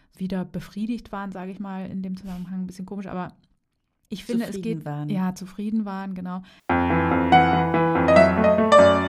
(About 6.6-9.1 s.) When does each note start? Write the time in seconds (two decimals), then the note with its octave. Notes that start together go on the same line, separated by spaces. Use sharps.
6.69 F2
6.90 E3
7.11 F2
7.32 E3 F#5
7.53 E3
7.74 E3
7.95 F2
8.08 D#5
8.16 F#3 E5
8.37 A3
8.44 D#5
8.58 A3
8.72 D5
8.78 F#2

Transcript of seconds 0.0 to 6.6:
wieder befriedigt waren, sage ich mal, in dem Zusammenhang ein bisschen komisch, aber ich finde, zufrieden es geht waren. ja zufrieden waren, genau.